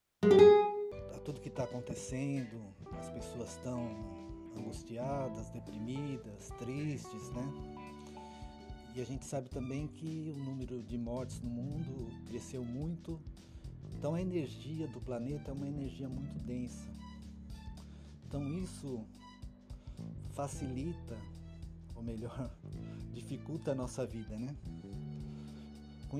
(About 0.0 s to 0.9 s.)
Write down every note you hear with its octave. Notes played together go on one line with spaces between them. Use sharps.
G#3
G4
G#4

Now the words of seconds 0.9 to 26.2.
a tudo que está acontecendo, as pessoas estão angustiadas, deprimidas, tristes, né? E a gente sabe também que o número de mortes no mundo cresceu muito. Então a energia do planeta é uma energia muito densa. Então isso facilita, ou melhor, dificulta a nossa vida, né? Com